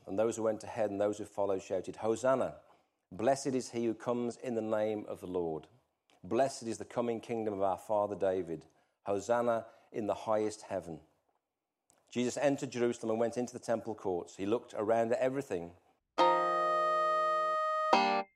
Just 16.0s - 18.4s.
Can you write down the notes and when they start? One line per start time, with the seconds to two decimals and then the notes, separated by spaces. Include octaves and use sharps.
16.18 D#3 F3 D#5 A#5
17.93 G3 A#3 D4